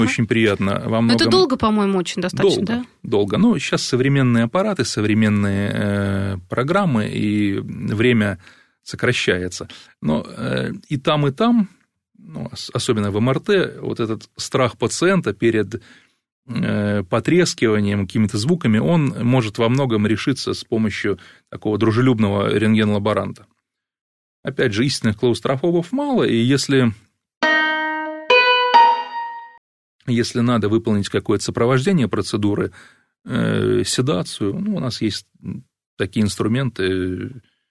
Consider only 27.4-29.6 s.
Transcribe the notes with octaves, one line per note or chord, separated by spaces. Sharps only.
D#4
B4
A#5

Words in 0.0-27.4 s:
очень приятно. Во многом... Но это долго, по-моему, очень достаточно, долго, да? Долго. Ну, сейчас современные аппараты, современные э, программы, и время сокращается. Но э, и там, и там, ну, особенно в МРТ, вот этот страх пациента перед э, потрескиванием, какими-то звуками, он может во многом решиться с помощью такого дружелюбного рентген-лаборанта. Опять же, истинных клаустрофобов мало, и если